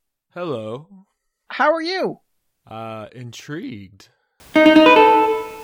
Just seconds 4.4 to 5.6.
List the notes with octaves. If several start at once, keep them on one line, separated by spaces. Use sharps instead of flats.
D#4
D#4
D#4
B4
A4